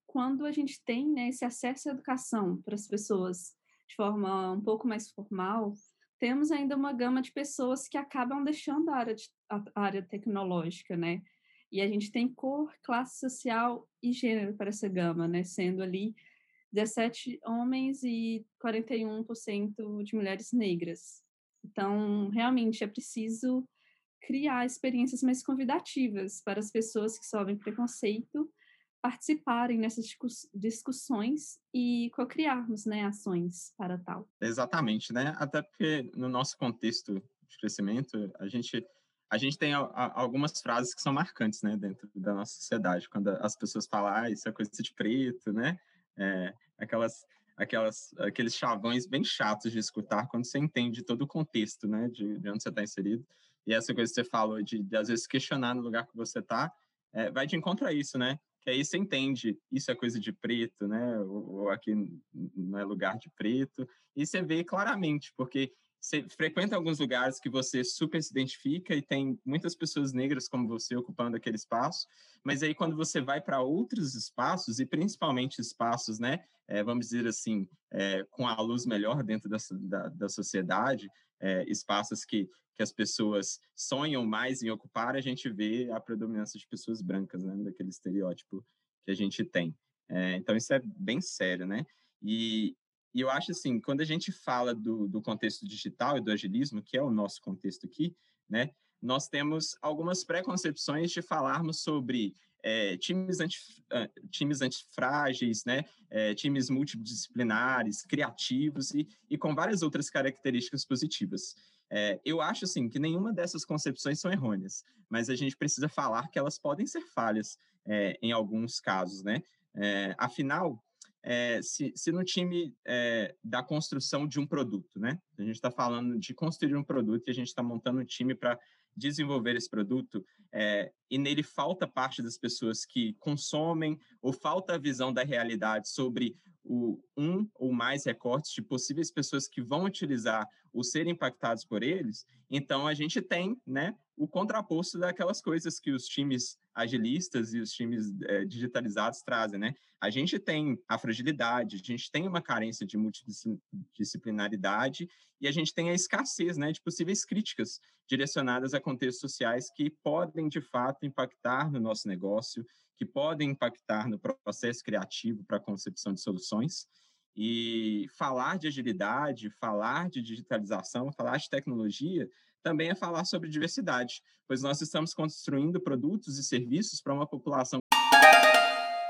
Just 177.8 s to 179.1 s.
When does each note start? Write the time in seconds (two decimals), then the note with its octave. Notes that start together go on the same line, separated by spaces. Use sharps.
177.92 A#5 D6
178.12 F5 G#5
178.22 D#5 G5
178.33 F5
178.43 D#5
178.54 F5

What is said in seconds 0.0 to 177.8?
quando a gente tem né, esse acesso à educação para as pessoas de forma um pouco mais formal, temos ainda uma gama de pessoas que acabam deixando a área, de, a área tecnológica, né? E a gente tem cor, classe social e gênero para essa gama, né? Sendo ali 17 homens e 41% de mulheres negras. Então, realmente é preciso criar experiências mais convidativas para as pessoas que sofrem preconceito participarem nessas discussões e co-criarmos né, ações para tal. Exatamente, né? Até porque no nosso contexto de crescimento, a gente a gente tem algumas frases que são marcantes, né, dentro da nossa sociedade, quando as pessoas falam, ah, isso é coisa de preto, né, é, aquelas, aquelas, aqueles chavões bem chatos de escutar quando você entende todo o contexto, né, de, de onde você está inserido, e essa coisa que você falou de, de, às vezes, questionar no lugar que você está, é, vai de encontro a isso, né, que aí você entende, isso é coisa de preto, né, ou, ou aqui não é lugar de preto, e você vê claramente, porque você frequenta alguns lugares que você super se identifica e tem muitas pessoas negras como você ocupando aquele espaço, mas aí quando você vai para outros espaços, e principalmente espaços, né, é, vamos dizer assim, é, com a luz melhor dentro da, da, da sociedade, é, espaços que, que as pessoas sonham mais em ocupar, a gente vê a predominância de pessoas brancas, né, daquele estereótipo que a gente tem. É, então, isso é bem sério, né? E, e eu acho assim, quando a gente fala do, do contexto digital e do agilismo, que é o nosso contexto aqui, né, nós temos algumas preconcepções de falarmos sobre é, times, anti, times antifrágeis, né, é, times multidisciplinares, criativos e, e com várias outras características positivas. É, eu acho assim que nenhuma dessas concepções são errôneas, mas a gente precisa falar que elas podem ser falhas é, em alguns casos, né? É, afinal, é, se, se no time é, da construção de um produto, né? A gente está falando de construir um produto e a gente está montando um time para desenvolver esse produto é, e nele falta parte das pessoas que consomem ou falta a visão da realidade sobre o um ou mais recortes de possíveis pessoas que vão utilizar ou serem impactados por eles, então a gente tem, né, o contraposto daquelas coisas que os times agilistas e os times é, digitalizados trazem, né? A gente tem a fragilidade, a gente tem uma carência de multidisciplinaridade e a gente tem a escassez, né, de possíveis críticas direcionadas a contextos sociais que podem, de fato, impactar no nosso negócio, que podem impactar no processo criativo para a concepção de soluções. E falar de agilidade, falar de digitalização, falar de tecnologia, também é falar sobre diversidade, pois nós estamos construindo produtos e serviços para uma população